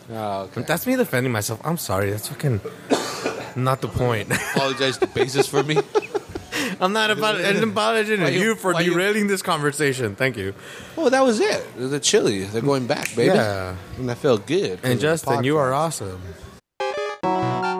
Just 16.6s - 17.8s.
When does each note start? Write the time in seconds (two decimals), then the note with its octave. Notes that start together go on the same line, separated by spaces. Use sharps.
16.80 G4 C5 G#5
16.94 G#4 D5
17.23 F#3 E4
17.39 B2 E4
17.63 G5 A5 F6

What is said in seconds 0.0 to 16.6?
Oh, okay. That's me defending myself. I'm sorry. That's fucking not the point. Apologize the basis for me. I'm not about an apology Why to you- you for why you- derailing this conversation. Thank you. Well, that was it. The chili. They're going back, baby. Yeah. and I felt good. And Justin, you are awesome.